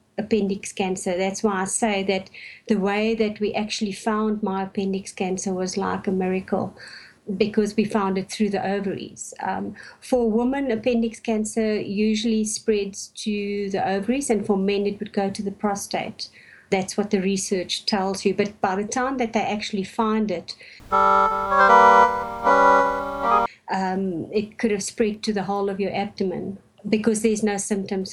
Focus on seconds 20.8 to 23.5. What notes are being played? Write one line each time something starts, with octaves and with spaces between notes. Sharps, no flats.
G3 A4
G3
C#5
C5
A#3 B4
G3
C#4 B4
G3
A#3 G4
G#4